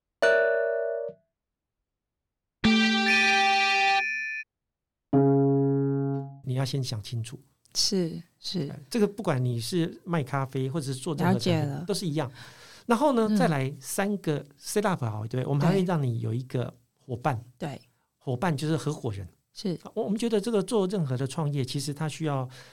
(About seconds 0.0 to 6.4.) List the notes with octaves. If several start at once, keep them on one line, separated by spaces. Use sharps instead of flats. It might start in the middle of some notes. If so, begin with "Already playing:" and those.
A#4 C#5 D5 E5 F#6
A3 G4 G5
A6 D7 D#7
C#3